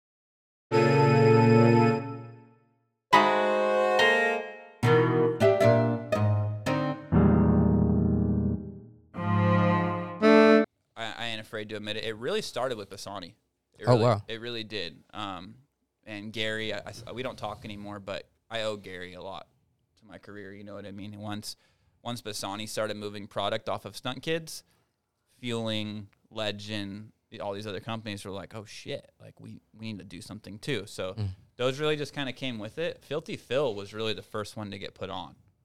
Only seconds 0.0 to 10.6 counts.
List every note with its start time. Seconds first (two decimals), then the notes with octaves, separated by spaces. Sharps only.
0.71 A#2 C#3 A4 D#7
3.13 G#3 A3 D#4 F#4 C5 B5
3.99 A#3 A4 A#5 C6
4.83 B2 D#3 E3
5.40 D4 G4 E5
5.60 A#2 D4 E5
6.12 G#2 D#5
6.66 D3 C4 D#4
7.12 E2 A#2 D#3 G3 G#3
9.17 G#2 F3
10.22 A3 D4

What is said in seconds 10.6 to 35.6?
I, I ain't afraid to admit it. It really started with Bassani. It Oh, wow. It really did. Um, and Gary, I, I- we don't talk anymore, but I owe Gary a lot to my career. You know what I mean? Once, once Bassani started moving product off of Stunt Kids, Feuling, Legend, all these other companies were like, oh shit, like we, we need to do something too. So Mm. those really just kind of came with it. Filthy Phil was really the first one to get put on.